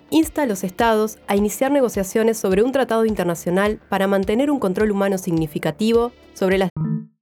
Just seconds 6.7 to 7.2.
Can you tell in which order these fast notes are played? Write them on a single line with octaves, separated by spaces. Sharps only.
D#3 E3 A3